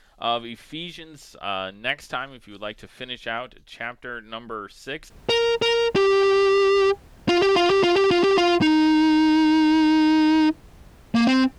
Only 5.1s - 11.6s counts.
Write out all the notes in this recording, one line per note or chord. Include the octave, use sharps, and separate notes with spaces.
A#4
A#4
G4
F4
G4
F4
G4
F4
G4
F4
G4
F4
D#4
A#3
C4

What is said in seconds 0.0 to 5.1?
of Ephesians uh, next time if you would like to finish out chapter number 6.